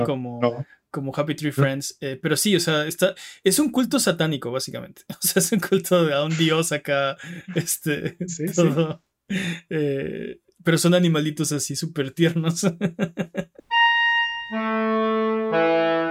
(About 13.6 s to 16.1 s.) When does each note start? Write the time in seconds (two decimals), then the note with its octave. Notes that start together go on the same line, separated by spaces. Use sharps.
13.72 A#5
14.52 A3
15.52 E3